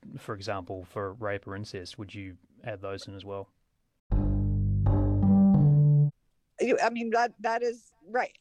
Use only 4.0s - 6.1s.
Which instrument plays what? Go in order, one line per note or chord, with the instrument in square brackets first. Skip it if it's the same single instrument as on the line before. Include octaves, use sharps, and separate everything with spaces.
[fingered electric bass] G1
G1
G3
D3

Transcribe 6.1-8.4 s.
I mean that that is right.